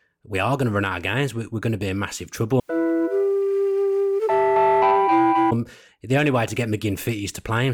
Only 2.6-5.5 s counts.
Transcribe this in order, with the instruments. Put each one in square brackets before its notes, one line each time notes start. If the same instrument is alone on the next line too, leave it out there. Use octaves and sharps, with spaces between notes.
[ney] E4 [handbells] B4 E5
[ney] G4
A4
[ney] G4 [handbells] E5 A5
[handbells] E5 A5
G5 B5
[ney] E4 [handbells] G5 B5
[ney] E4 [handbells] G5 B5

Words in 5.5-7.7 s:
And the only way to get McGinn fit is to play him.